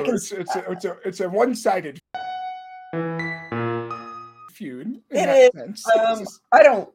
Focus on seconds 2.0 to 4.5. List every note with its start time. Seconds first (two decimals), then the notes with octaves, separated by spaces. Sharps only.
2.14 F#5
2.93 E3
3.19 B6
3.52 A#2
3.91 D#6